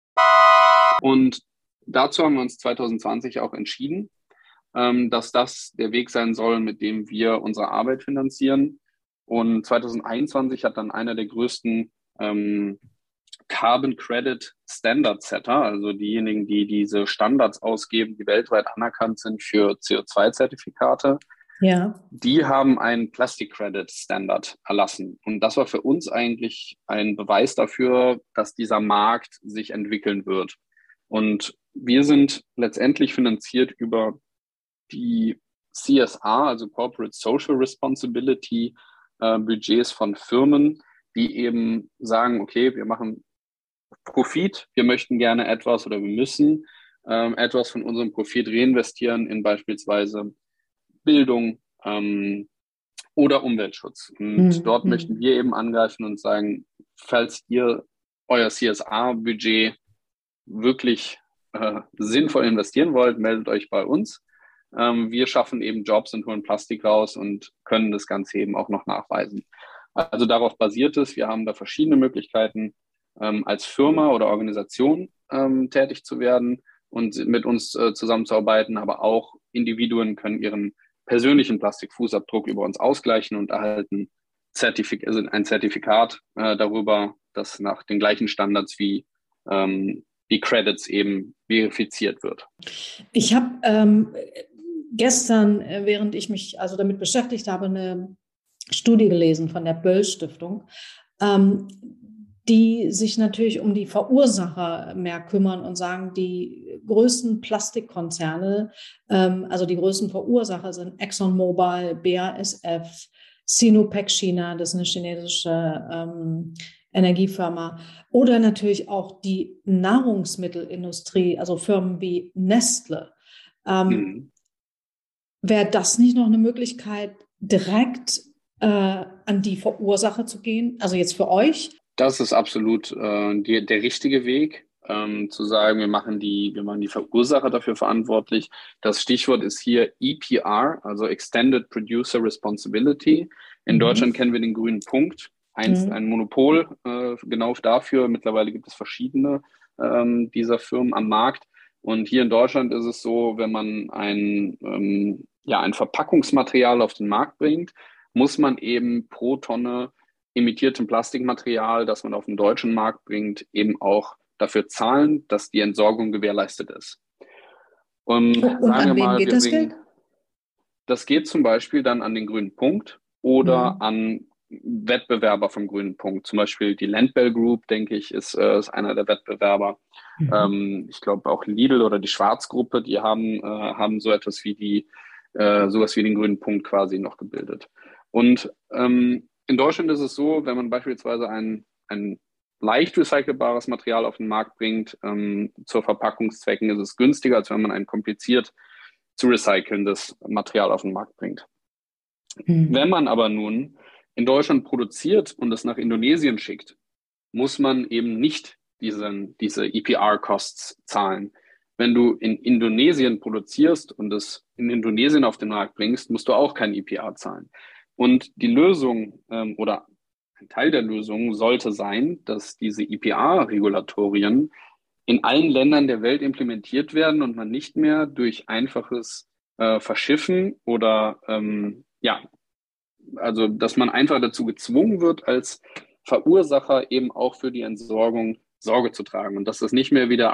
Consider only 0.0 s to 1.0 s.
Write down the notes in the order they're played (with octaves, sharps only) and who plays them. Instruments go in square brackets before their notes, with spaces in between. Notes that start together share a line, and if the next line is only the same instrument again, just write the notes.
[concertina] E5 F#5 B5 C6 D#6